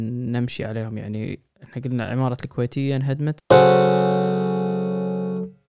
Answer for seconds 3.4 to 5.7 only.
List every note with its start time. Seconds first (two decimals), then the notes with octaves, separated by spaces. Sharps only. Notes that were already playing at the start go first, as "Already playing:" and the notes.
3.51 C#3 F#3 A4 C5 F#5